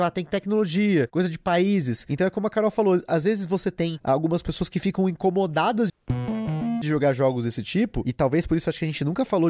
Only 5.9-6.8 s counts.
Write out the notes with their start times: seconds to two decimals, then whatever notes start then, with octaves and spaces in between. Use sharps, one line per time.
6.10 B2
6.28 A3
6.47 D#3
6.61 A#3